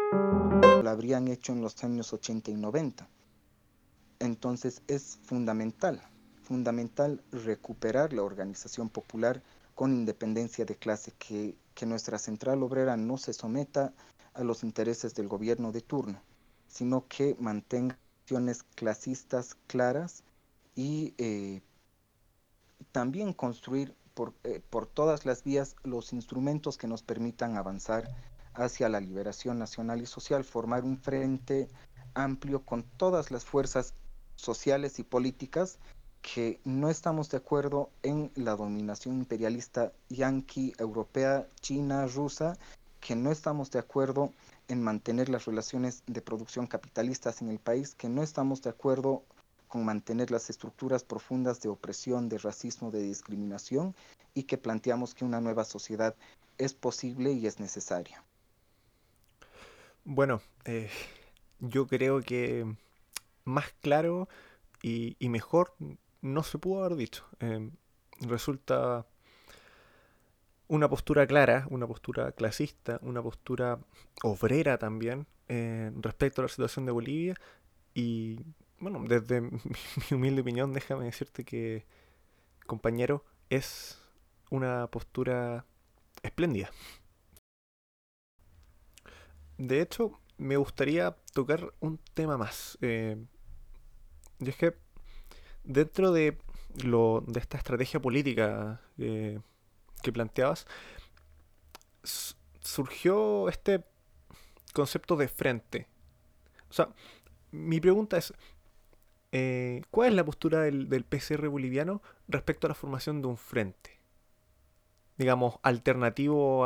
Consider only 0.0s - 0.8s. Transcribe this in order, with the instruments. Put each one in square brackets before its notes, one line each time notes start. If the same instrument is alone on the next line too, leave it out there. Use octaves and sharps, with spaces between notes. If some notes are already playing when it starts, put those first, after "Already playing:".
Already playing: [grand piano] G#4
G3
E1
G3
C5